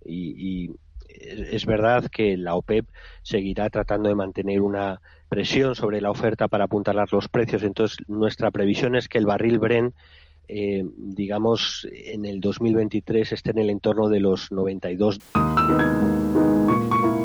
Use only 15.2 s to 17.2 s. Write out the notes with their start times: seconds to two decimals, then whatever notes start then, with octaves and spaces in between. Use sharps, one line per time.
15.35 D#2 D#6
15.57 E6
15.68 D#3 G#3 B3 D#4
15.79 G#6
16.02 D#2
16.35 D#3 G#3 B3 D#4
16.68 A#2 C#6
16.91 C#6
17.02 A#3 E4